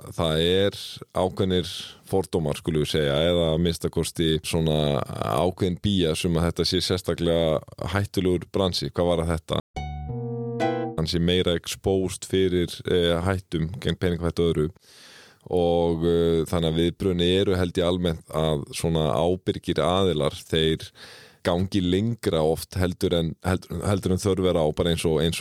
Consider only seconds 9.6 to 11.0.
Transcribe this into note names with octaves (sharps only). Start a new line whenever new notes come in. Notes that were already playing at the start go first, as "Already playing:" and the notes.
D2 F#5
B2 A#3
E4 F4 B4 E5 G5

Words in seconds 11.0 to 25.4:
Hann sé meira exposed fyrir eh, hættum gegn peningafættu öðru og uh, þannig að viðbrunni eru held ég almennt að svona ábyrgir aðilar þeir gangi lengra oft heldur en, heldur, heldur en þörf er á bara eins og, eins